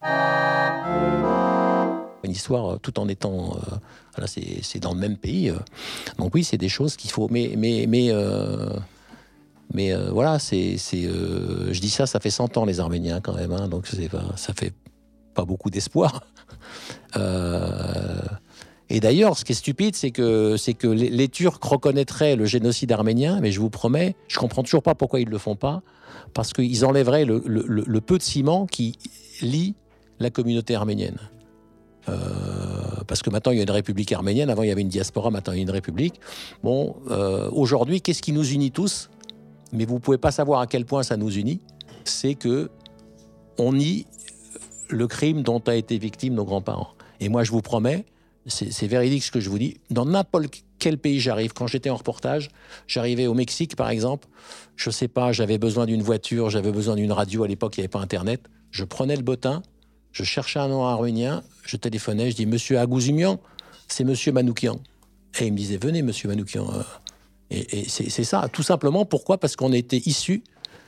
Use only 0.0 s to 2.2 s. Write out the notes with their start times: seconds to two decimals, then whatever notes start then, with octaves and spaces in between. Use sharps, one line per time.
0.03 C#3 E3 D#5 G5 G#5 A#5
0.83 D2 F3 E5 F5
1.21 F#3 A#3 C4 E4 G#4